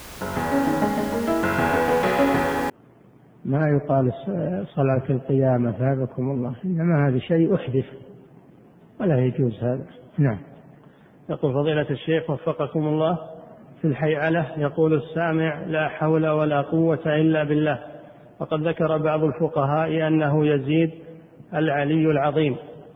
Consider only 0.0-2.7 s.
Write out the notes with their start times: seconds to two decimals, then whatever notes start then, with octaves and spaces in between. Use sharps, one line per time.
0.21 F#1
0.36 E2
0.52 C#4
0.67 D#3
0.82 G#3
0.97 G#3
1.12 A#3
1.27 E4
1.43 F#1
1.58 E2
1.73 B3
1.88 B3
2.03 B1
2.18 C#4
2.34 E2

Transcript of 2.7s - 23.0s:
ما يقال صلاة القيام أثابكم الله إنما هذا شيء أحدث ولا يجوز هذا. نعم. يقول فضيلة الشيخ وفقكم الله في الحيعلة يقول السامع لا حول ولا قوة إلا بالله. وقد ذكر بعض الفقهاء أنه يزيد العلي العظيم.